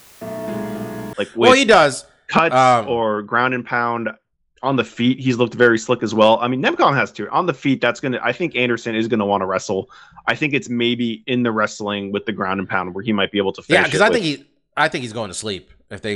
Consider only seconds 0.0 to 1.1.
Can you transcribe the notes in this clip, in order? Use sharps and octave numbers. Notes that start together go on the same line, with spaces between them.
B1 A3
A#2 G#3
B1